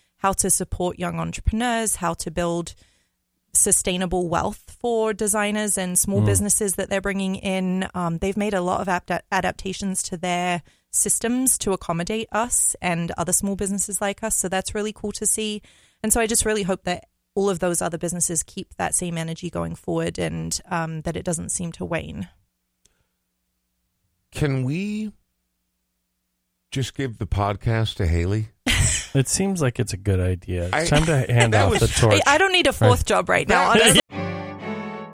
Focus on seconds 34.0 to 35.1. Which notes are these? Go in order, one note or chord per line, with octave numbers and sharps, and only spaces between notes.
G2 D3 F3 D4 G4 C#5
E3 G#3 A3 F#4 A4 C#5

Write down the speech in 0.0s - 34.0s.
how to support young entrepreneurs, how to build sustainable wealth for designers and small businesses that they're bringing in. Um, they've made a lot of adapt- adaptations to their systems to accommodate us and other small businesses like us. So that's really cool to see. And so I just really hope that all of those other businesses keep that same energy going forward and um, that it doesn't seem to wane. Can we just give the podcast to Haley? It seems like it's a good idea. I- It's time to hand that off was- the torch. I, I don't need a fourth job right now, That- honestly.